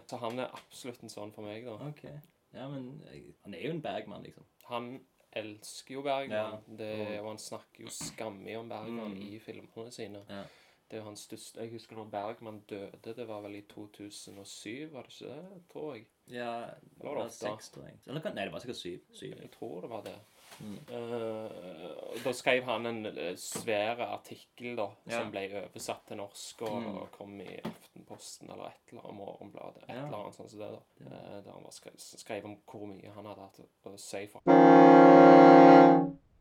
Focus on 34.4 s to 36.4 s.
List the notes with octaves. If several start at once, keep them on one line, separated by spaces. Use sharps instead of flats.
D#3 F3 C#4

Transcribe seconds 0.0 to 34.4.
Så han er absolutt en sånn for meg, da. OK. Ja, men han er jo en Bergman, liksom. Han elsker jo Bergman, Ja. det, og han snakker jo skammig om Bergman Mm. i filmene sine. Ja. Det er jo hans største Jeg husker når Bergman døde, det var vel i 2007, var det ikke det? Tror jeg. Ja, det var det var seks, tror jeg. Eller nei, det var sikkert syv. syv. Jeg tror det var det. Mm. Eh, da skrev han en eh, svær artikkel da, Ja. som ble oversatt til norsk og, Mm. og kom i Aftenposten eller et eller annet Morgenbladet. Et Ja. eller annet sånt som det da. Eh, Der han var skrev, skrev om hvor mye han hadde hatt å si for